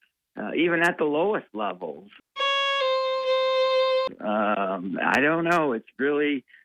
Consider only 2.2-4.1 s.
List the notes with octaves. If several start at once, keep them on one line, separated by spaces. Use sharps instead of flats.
C#5
C5
C5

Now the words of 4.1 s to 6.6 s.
Um, I don't know. It's really